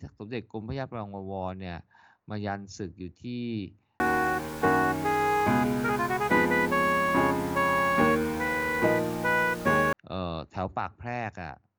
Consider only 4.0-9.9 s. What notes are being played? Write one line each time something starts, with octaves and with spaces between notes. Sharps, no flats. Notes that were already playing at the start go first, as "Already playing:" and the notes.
Already playing: D#2 D#3 A#3 C#4 F#4
F#2 D#3 A#3 C#4 F#4
G#4
C#2 B2 G#3
A#4
G#4
F4
F#4
G#4
F2 F3 G#3 B3 D#4 B4
B4
C#5
F2 C#3 F3 G#3
C#5
D#2 D#3 A#3
B4
A#2 F3 A#3 D#4
B4
D#2 D#3 G#3 C#5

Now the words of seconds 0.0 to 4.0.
สมเด็จกรมพระยาปรางวรเนี่ยมายันศึกอยู่ที่